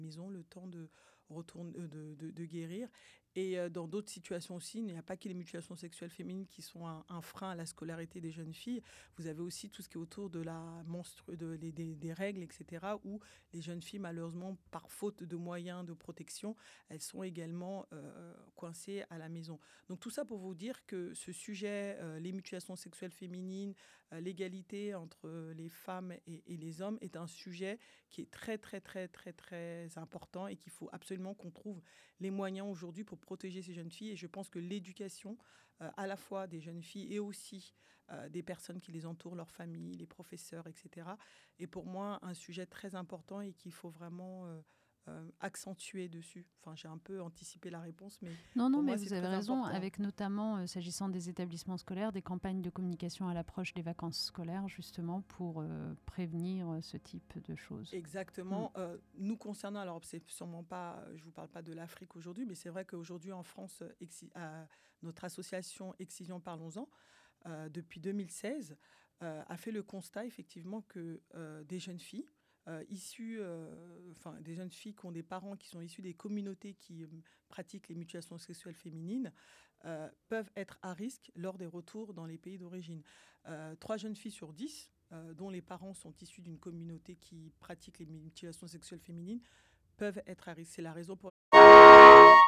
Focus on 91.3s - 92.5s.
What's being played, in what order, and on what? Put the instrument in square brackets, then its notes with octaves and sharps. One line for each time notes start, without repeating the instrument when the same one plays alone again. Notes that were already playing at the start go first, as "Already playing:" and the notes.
[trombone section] C#2 [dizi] D#5 [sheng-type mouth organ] A#5 C#6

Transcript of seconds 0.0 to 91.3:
maison le temps de, retourner, de, de guérir. Et euh, dans d'autres situations aussi, il n'y a pas que les mutilations sexuelles féminines qui sont un, frein à la scolarité des jeunes filles. Vous avez aussi tout ce qui est autour de la de, des, règles, etc., où les jeunes filles, malheureusement, par faute de moyens de protection, elles sont également euh, coincées à la maison. Donc tout ça pour vous dire que ce sujet, euh, les mutilations sexuelles féminines, l'égalité entre les femmes et les hommes, est un sujet qui est très, très, très, très, très important et qu'il faut absolument qu'on trouve les moyens aujourd'hui pour protéger ces jeunes filles. Et je pense que l'éducation, euh, à la fois des jeunes filles et aussi euh, des personnes qui les entourent, leurs familles, les professeurs, etc., est pour moi un sujet très important et qu'il faut vraiment euh, euh, accentuer dessus. Enfin, j'ai un peu anticipé la réponse, mais non, non, mais vous avez raison. Avec notamment, euh, s'agissant des établissements scolaires, des campagnes de communication à l'approche des vacances scolaires, justement pour euh, prévenir ce type de choses. Exactement. Mm. nous concernant, alors c'est sûrement pas, je vous parle pas de l'Afrique aujourd'hui, mais c'est vrai qu'aujourd'hui en France, notre association Excision Parlons-en, depuis 2016, a fait le constat effectivement que des jeunes filles euh, issus, euh, enfin des jeunes filles qui ont des parents qui sont issus des communautés qui euh, pratiquent les mutilations sexuelles féminines, peuvent être à risque lors des retours dans les pays d'origine. Trois jeunes filles sur dix, dont les parents sont issus d'une communauté qui pratique les mutilations sexuelles féminines, peuvent être à risque. C'est la raison pour